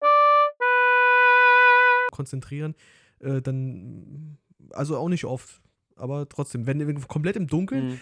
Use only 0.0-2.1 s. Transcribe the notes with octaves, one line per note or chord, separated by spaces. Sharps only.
D5
B4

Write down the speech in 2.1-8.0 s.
Konzentrieren, äh, dann, also auch nicht oft, aber trotzdem, wenn, wenn du komplett im Dunkeln, Mhm.